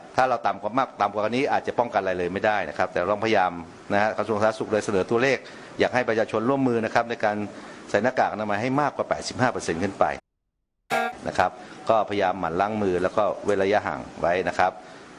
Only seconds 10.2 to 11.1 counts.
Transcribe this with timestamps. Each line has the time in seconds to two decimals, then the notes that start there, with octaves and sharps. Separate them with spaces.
10.91 A#3 G4 E5 F#5